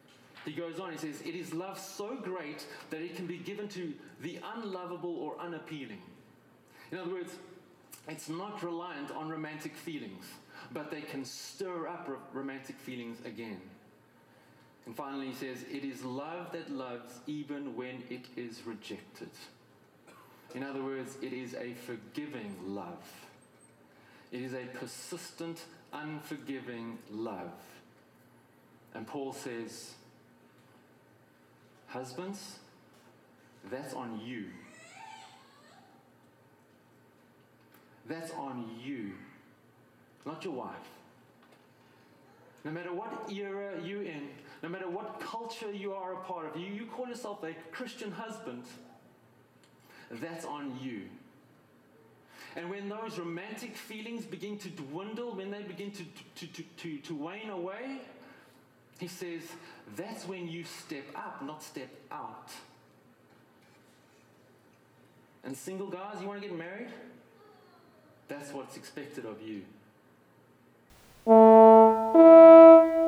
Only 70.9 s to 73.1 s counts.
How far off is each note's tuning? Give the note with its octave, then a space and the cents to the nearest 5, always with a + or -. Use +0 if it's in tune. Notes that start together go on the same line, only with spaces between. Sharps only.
A3 +20
E4 -10